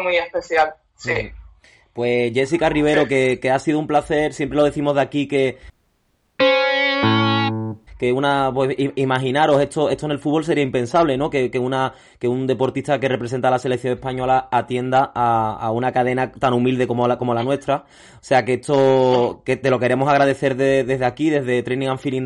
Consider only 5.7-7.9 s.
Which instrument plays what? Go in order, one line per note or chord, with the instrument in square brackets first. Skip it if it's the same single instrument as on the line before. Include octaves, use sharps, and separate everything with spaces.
[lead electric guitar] C#4 [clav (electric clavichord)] C5
[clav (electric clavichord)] A2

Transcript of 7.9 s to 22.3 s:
que una, pues, imaginaros, esto, esto en el fútbol sería impensable, ¿no? Que, que, una, que un deportista que representa a la selección española atienda a, a una cadena tan humilde como la, como la nuestra. O sea que esto, que te lo queremos agradecer desde aquí, desde Training and Feeling